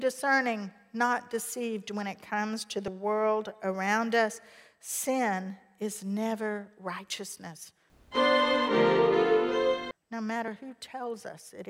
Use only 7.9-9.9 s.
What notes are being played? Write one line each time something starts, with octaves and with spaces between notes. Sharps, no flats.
B3 D4 C5 C6
D3 F3 A3 G4 A#4
B3 F4 A4
C5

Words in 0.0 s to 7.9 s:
discerning, not deceived when it comes to the world around us. Sin is never righteousness,